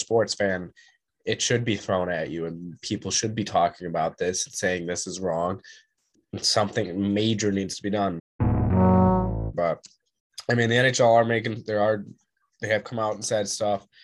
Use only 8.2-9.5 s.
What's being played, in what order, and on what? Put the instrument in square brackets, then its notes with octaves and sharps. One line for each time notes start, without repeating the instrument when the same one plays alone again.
[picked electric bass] D1 G#2 B2
[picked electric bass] F#2 A#2 [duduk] F#3
[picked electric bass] A1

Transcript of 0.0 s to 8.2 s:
sports fan, it should be thrown at you, and people should be talking about this and saying this is wrong. Something major needs to be done.